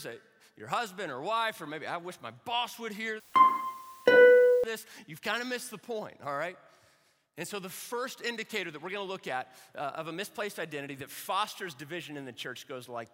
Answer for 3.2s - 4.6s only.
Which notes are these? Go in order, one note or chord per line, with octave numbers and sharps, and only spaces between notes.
C6
B4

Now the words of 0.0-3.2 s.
at your husband or wife, or maybe I wish my boss would hear